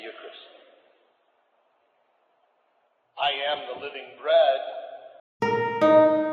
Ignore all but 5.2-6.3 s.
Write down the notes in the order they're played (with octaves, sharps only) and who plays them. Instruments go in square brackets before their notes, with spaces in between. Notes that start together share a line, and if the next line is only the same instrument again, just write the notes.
[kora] A#4
D#4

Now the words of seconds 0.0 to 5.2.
Eucharist. I am the living bread